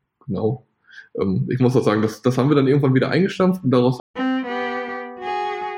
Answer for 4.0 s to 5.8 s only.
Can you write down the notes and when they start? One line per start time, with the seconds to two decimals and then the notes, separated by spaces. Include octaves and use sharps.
4.16 C4
4.46 B3 G4
5.19 F#4 G#4